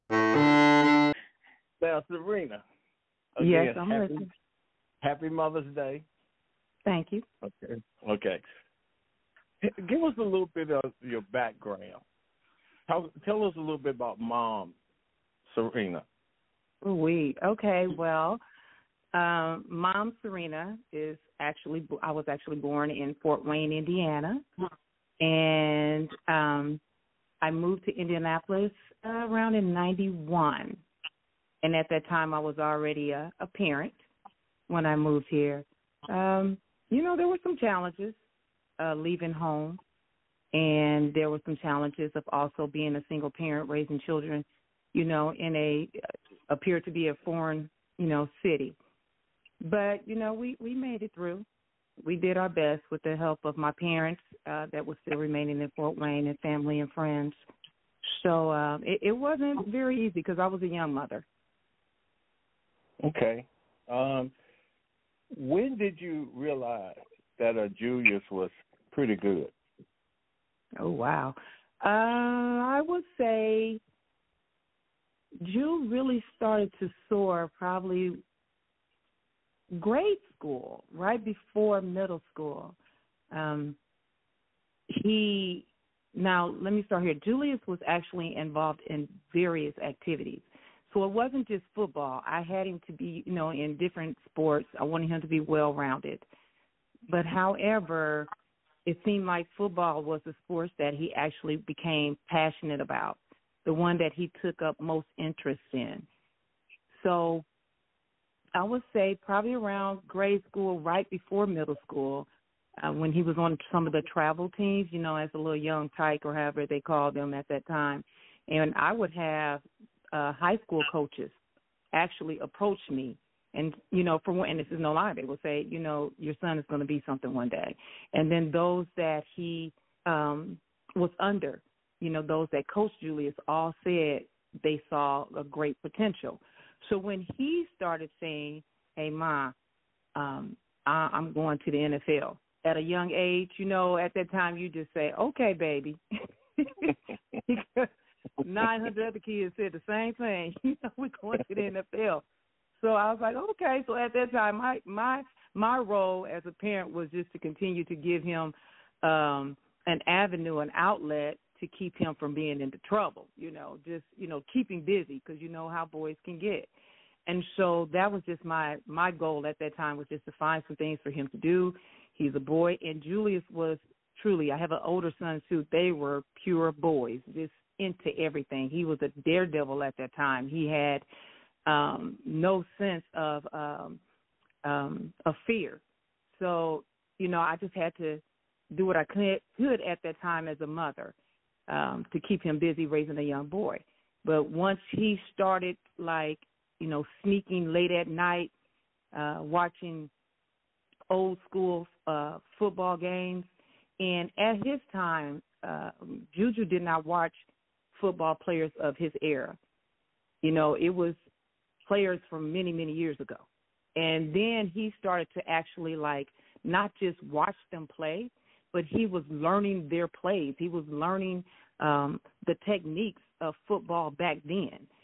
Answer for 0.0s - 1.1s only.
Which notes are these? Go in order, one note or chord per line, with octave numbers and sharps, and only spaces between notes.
A2
D3
D3